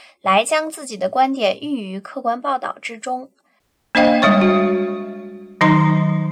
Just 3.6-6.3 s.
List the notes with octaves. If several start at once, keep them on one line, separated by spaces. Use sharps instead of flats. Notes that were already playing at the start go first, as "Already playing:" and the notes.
A#3 D4 C5 D#5 F5 G5
G3 G#3 C#5 C#6
F#4
D#3 F#3 D#4 A#5 C6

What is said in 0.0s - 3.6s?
来将自己的观点寓于客观报道之中。